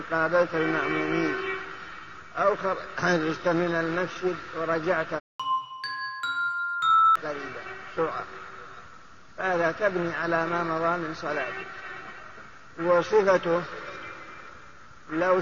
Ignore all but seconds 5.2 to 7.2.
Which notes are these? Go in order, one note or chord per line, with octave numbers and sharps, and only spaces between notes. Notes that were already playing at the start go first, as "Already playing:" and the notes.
C6
G#6
F6
E6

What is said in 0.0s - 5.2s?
قابلت المأمومين أو خرجت من المسجد ورجعت